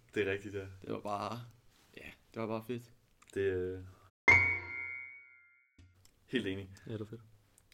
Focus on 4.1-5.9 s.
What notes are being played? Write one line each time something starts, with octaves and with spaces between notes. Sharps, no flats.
C7 C#7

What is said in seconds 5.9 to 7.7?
helt enig. Ja, det er fedt.